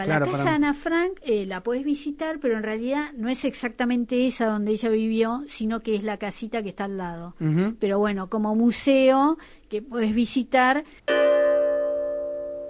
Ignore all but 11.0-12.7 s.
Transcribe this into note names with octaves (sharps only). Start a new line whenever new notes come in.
C#4 F4 G#4 A#4 C5 D5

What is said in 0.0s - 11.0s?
Claro, la casa de Ana Frank eh, la puedes visitar, pero en realidad no es exactamente esa donde ella vivió, sino que es la casita que está al lado. Pero bueno, como museo que puedes visitar,